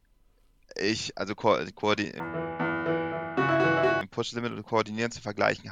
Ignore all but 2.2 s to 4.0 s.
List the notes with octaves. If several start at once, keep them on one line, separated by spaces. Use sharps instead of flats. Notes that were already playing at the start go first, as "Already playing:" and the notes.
Already playing: E2
E3
E2
E3
E3
C#3 F#4
E4
E3 F#4
E4
F#4